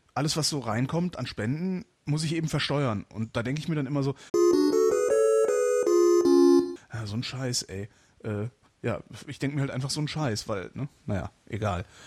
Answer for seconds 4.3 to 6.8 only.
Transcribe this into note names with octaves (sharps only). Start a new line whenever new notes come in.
F4 G#4
D4 F#4
F#4 A4
G#4 B4
A4 C#5
G#4 B4
F4 G#4
C#4 F4